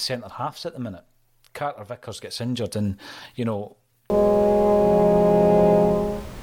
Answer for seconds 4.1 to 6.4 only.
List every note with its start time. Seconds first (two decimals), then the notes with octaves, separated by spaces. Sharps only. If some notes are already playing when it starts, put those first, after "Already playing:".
Already playing: B2 F#3 G#3
4.75 C3 F3